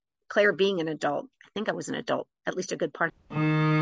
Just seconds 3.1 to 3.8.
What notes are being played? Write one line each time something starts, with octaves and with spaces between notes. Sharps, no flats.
D#3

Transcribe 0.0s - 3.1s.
Clare being an adult, I think I was an adult at least a good part